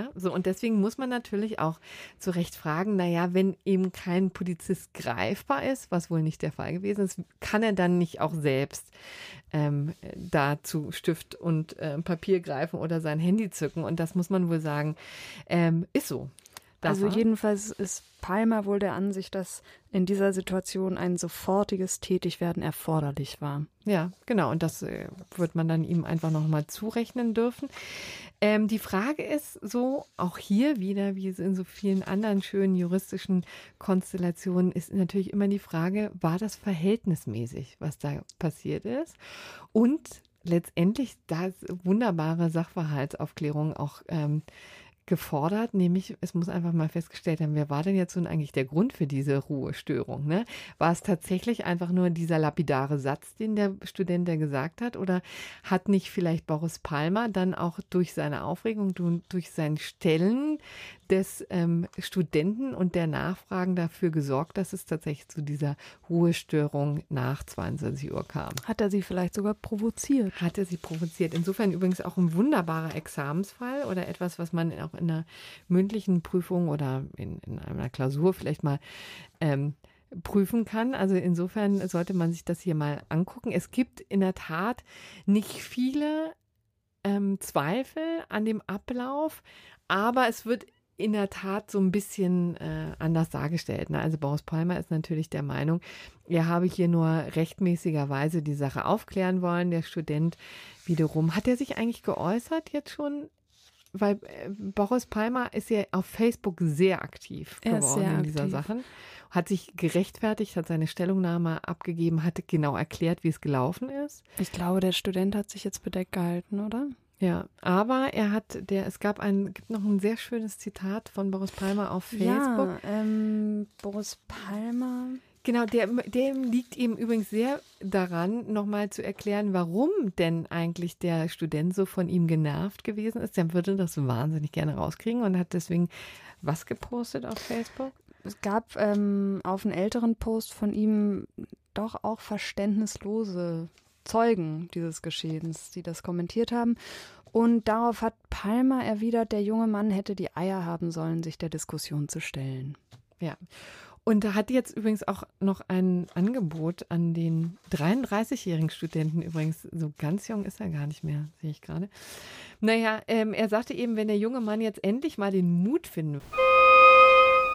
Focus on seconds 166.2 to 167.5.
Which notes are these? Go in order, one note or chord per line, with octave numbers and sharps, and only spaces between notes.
C5 D#6